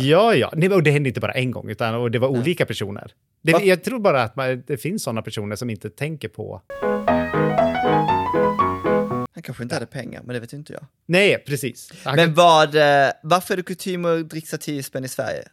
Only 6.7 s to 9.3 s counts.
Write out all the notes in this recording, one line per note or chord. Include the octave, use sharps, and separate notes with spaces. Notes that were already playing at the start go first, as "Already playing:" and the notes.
Already playing: C#5
G#3 B3
E2 D#5
D#3 G#3 B3
F#5
E2 E5
F#5
D#3 G#3 B3
G#5
F#2 A5
B5
E3 G#3 B3
B5
F#2 C#6
E3 G#3 B3
B2